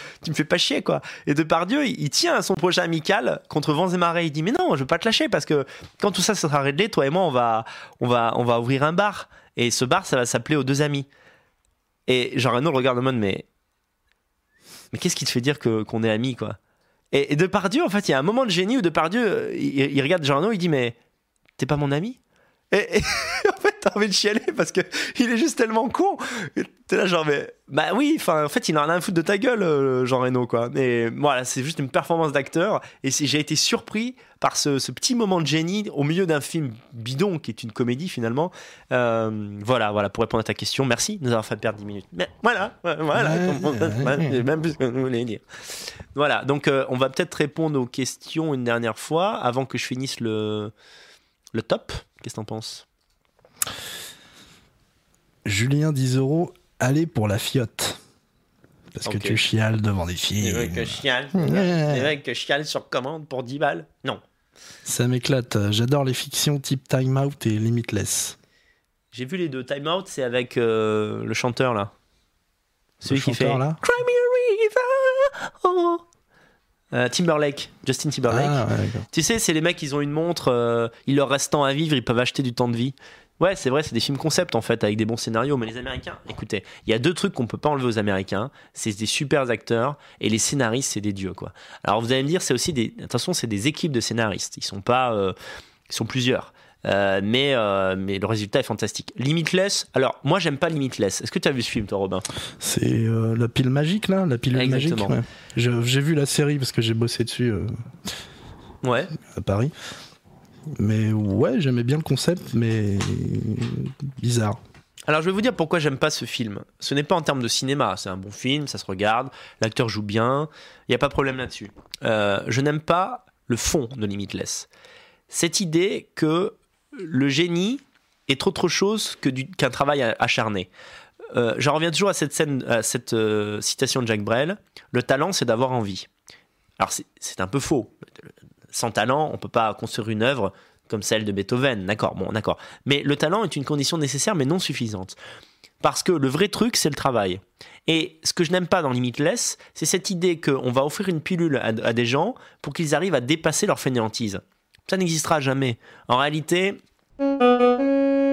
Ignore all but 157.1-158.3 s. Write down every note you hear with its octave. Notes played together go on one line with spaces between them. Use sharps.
C#4
B3
B3
C#4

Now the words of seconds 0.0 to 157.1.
tu me fais pas chier quoi. Et Depardieu il, il tient à son projet amical contre vents et marées. Il dit mais non je veux pas te lâcher parce que quand tout ça sera réglé toi et moi on va on va on va ouvrir un bar. Et ce bar ça va s'appeler aux deux amis. Et Jean Reno regarde en mode mais mais qu'est-ce qui te fait dire que qu'on est amis quoi? Et, et Depardieu en fait il y a un moment de génie où Depardieu euh, il, il regarde Jean Reno il dit mais t'es pas mon ami? Et, et en fait, t'as envie de chialer parce que il est juste tellement con. T'es là, genre, mais. Bah oui, enfin, en fait, il en a rien à foutre de ta gueule, euh, Jean Reno, quoi. Mais voilà, c'est juste une performance d'acteur. Et j'ai été surpris par ce, ce petit moment de génie au milieu d'un film bidon qui est une comédie finalement. Euh, voilà, voilà, pour répondre à ta question. Merci de nous avoir fait perdre 10 minutes. Mais voilà, voilà. Même plus ce que vous voulez dire. Voilà, donc euh, on va peut-être répondre aux questions une dernière fois avant que je finisse le, le top. Qu'est-ce que t'en penses? Julien 10 euros, allez pour la fiotte. Parce que tu chiales devant des filles. Des mecs que je chiale. Ouais. Des mecs que je chiale sur commande pour 10 balles. Non. Ça m'éclate. J'adore les fictions type Time Out et Limitless. J'ai vu les deux. Time Out, c'est avec euh, le chanteur là. Celui Le qui fait. chanteur, là? Cry me a river. Oh. Euh, Timberlake. Justin Timberlake. Ah, ouais. Tu sais, c'est les mecs, ils ont une montre, euh, il leur reste temps à vivre, ils peuvent acheter du temps de vie. Ouais, c'est vrai, c'est des films concept en fait, avec des bons scénarios. Mais les Américains, écoutez, il y a deux trucs qu'on peut pas enlever aux Américains. C'est des super acteurs et les scénaristes, c'est des dieux quoi. Alors vous allez me dire, c'est aussi des, attention, c'est des équipes de scénaristes. Ils sont pas, euh, ils sont plusieurs. Euh, mais, euh, mais le résultat est fantastique. Limitless, alors moi j'aime pas Limitless. Est-ce que tu as vu ce film toi Robin? C'est euh, la pile magique, là La pilule magique ouais. J'ai vu la série parce que j'ai bossé dessus Ouais. à Paris. Mais ouais, j'aimais bien le concept, mais bizarre. Alors je vais vous dire pourquoi j'aime pas ce film. Ce n'est pas en termes de cinéma, c'est un bon film, ça se regarde, l'acteur joue bien, il n'y a pas de problème là-dessus. Euh, je n'aime pas le fond de Limitless. Cette idée que le génie est autre chose que qu'un travail acharné. Euh, J'en reviens toujours à cette scène, à cette euh, citation de Jacques Brel. Le talent, c'est d'avoir envie. Alors c'est- c'est un peu faux. Sans talent, on peut pas construire une œuvre comme celle de Beethoven. D'accord, bon, d'accord. Mais le talent est une condition nécessaire, mais non suffisante. Parce que le vrai truc, c'est le travail. Et ce que je n'aime pas dans Limitless, c'est cette idée qu'on va offrir une pilule à, à des gens pour qu'ils arrivent à dépasser leur fainéantise. Ça n'existera jamais. En réalité,